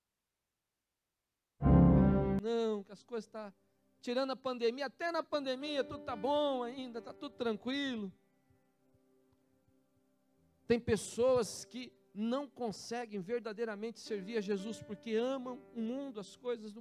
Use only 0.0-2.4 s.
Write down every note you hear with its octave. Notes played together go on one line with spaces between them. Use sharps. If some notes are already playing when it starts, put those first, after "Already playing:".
F#1 C#2 D3 F3 C4
G3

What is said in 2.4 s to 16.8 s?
não, que as coisas estão tá tirando a pandemia, até na pandemia tudo está bom ainda, está tudo tranquilo. Tem pessoas que não conseguem verdadeiramente servir a Jesus porque amam o mundo, as coisas do